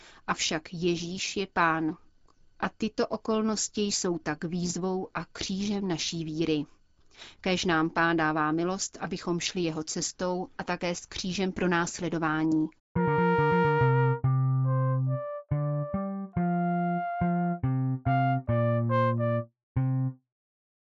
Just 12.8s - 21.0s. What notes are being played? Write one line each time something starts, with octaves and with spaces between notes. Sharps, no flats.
F3 A#4
D3
F3
D3
F3
D3
C3
C3
C5
D5
D3 D5
G3
F3 F5
F3
C3
C3 F5
A#2 D5
C5
D5
C3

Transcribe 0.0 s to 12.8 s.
Avšak Ježíš je pán. A tyto okolnosti jsou tak výzvou a křížem naší víry. Kéž nám pán dává milost, abychom šli jeho cestou a také s křížem pro následování,